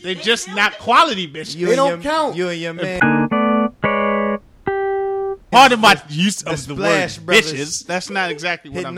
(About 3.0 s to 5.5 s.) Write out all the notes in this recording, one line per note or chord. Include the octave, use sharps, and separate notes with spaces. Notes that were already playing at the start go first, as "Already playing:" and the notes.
D3 A#3 D#4 G#5 F#6
A3 B3 D5
G#3 B4 C#5 D5
G4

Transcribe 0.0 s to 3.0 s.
They just not quality bitches. You They and don't your, count. You and your And man.